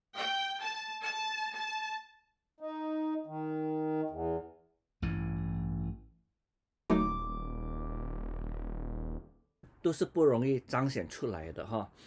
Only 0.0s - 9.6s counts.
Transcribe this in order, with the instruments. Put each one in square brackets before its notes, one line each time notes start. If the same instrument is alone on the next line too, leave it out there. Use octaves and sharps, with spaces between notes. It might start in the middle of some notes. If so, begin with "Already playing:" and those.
[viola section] G5
A5
A5
A5
[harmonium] D#4
D#3
E2
[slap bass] A1 G2 E3
[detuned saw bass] D#1 [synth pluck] F#3 A3 D#4 [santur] D6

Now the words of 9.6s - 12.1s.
都是不容易彰显出来的哈。